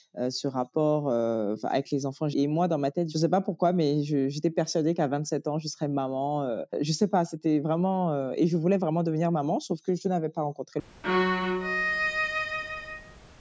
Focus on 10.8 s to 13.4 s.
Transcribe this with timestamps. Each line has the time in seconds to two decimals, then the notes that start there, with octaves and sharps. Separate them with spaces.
11.04 F#3 F#4
11.62 D#5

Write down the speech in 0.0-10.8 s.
euh, ce rapport euh, avec les enfants. Et moi, dans ma tête, je sais pas pourquoi, mais j'étais persuadée qu'à 27 ans, je serais maman. Euh, je sais pas. C'était vraiment euh, et je voulais vraiment devenir maman, sauf que je n'avais pas rencontré